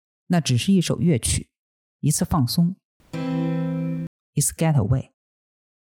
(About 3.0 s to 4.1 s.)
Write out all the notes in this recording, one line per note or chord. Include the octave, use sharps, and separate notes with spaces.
E3 C4